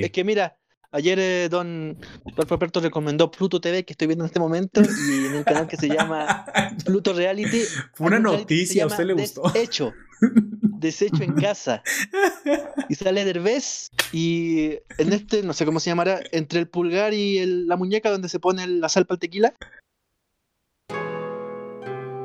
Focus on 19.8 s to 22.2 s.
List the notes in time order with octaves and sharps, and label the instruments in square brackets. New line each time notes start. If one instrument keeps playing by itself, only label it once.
[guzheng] B2 E3 F3 [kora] G#3 C#5
[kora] C3 G5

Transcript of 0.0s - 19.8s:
es que mira. Ayer eh, Don Roberto recomendó Pluto TV, que estoy viendo en este momento, y en un canal que se llama Pluto Reality. Fue una noticia, a usted le gustó. Desecho. Desecho en casa. Y sale Derbez y en este, no sé cómo se llamará, entre el pulgar y el- la muñeca donde se pone la sal para el tequila,